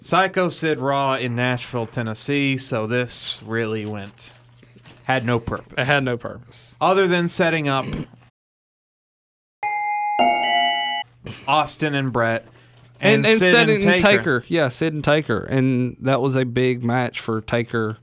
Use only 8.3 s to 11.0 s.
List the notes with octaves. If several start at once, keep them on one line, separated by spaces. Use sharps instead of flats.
G#5 C7
F5 C#7 F7
B6 F#7